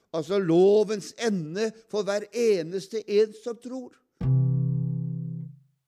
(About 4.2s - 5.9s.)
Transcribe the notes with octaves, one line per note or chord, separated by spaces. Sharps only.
C3 E3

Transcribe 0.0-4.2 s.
altså lovens ende for hver eneste en som tror.